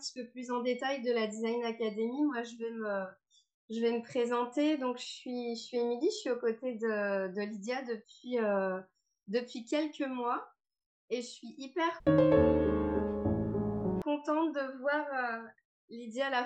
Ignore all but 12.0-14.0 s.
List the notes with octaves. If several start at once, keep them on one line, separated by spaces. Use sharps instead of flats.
D#3 C#5
C5
D#2 A4 C#5
G#3
G#3
A1
G#3
F#3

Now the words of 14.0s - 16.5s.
contente de voir, euh, Lydia, la